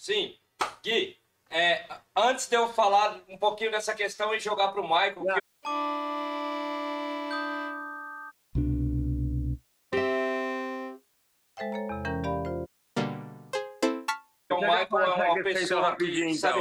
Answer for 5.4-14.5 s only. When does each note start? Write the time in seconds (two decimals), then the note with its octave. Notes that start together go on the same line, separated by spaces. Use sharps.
5.65 D4 E4 A5 D6
7.31 D#6 G6
8.55 C2 B2 D4
9.93 C4 G4 E5
11.57 G#3 A4 C5 E5 G5
11.72 A4 C#5 A#5
11.89 E2 C3
12.05 E3 C#4 A#4 G5 A#5 G6
12.24 G4 D5 F5 B5
12.45 F4 C5
12.96 B2 D3 G3 A#3
13.53 G#4 C5
13.82 C4 E4 A4 C5
14.08 A5 C#6 F6 B6 C#7